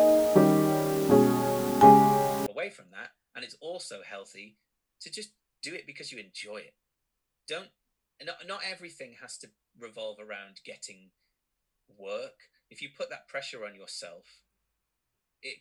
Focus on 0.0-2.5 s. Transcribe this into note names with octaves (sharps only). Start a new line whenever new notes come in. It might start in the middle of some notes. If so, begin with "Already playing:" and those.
Already playing: A#3 D#4 G#4 D#5
D#3 G3 C#4 G4
B2 G#3 C#4 G#4
C#3 G#3 C#4 G4 G#5